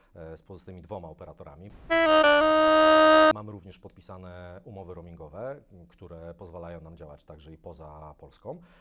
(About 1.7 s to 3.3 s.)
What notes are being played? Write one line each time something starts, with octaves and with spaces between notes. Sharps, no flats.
E4
D#4
D4
D#4